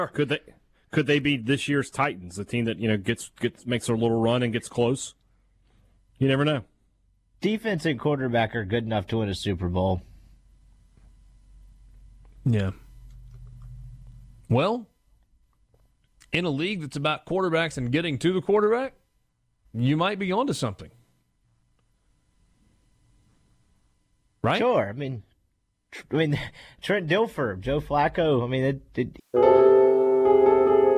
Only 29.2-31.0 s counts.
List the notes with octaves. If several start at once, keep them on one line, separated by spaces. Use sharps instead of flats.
B2 G#4
C3 A4
G#4
A4
G#4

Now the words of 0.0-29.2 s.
are. Could they? Could they be this year's Titans, the team that you know gets gets makes a little run and gets close? You never know. Defense and quarterback are good enough to win a Super Bowl. Yeah. Well, in a league that's about quarterbacks and getting to the quarterback, you might be onto something. Right? Sure. I mean, I mean, Trent Dilfer, Joe Flacco. I mean, it, it,